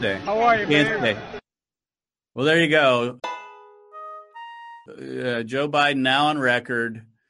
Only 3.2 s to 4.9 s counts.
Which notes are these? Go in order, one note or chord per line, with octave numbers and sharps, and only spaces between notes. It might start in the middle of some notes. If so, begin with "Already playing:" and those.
G#4 B4 A5
D#5
A#5